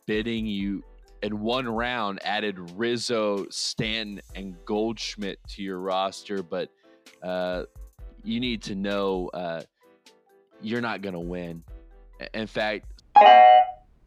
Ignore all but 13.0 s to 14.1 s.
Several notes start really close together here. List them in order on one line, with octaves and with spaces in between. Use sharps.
G#5 D#5 F#5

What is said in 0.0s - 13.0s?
bidding. You in one round added Rizzo, Stanton, and Goldschmidt to your roster, but uh, you need to know uh, you're not going to win. In fact,